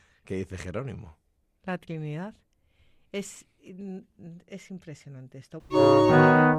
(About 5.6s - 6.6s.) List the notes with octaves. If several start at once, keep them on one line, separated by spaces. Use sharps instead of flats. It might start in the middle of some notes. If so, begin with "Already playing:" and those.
A2 C#3 D#4 F#4 C#5
D#3 B3